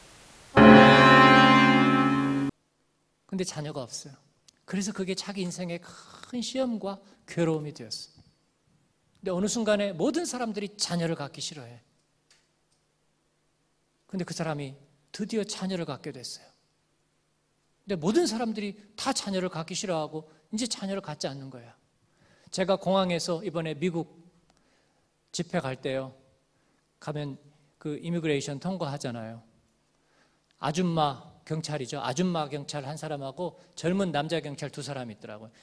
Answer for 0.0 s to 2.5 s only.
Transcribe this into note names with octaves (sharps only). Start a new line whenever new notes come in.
D2 C#3 C4